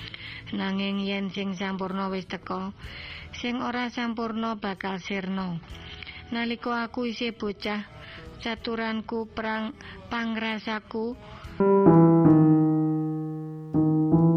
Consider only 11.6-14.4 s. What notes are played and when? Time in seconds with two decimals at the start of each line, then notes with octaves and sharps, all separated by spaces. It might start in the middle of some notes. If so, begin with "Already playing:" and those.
Already playing: G3
11.86 E3
12.25 D#3
13.74 D#3
14.12 E3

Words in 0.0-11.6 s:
Nanging yen sing sampurna wis teka sing ora sampurna bakal sirna. Nalika aku isih bocah caturanku perang pangrasaku